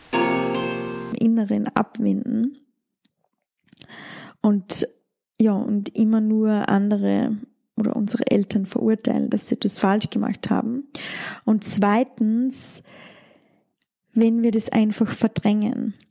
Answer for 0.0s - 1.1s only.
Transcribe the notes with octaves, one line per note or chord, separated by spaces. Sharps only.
C3 F3 A#3 C#5
C5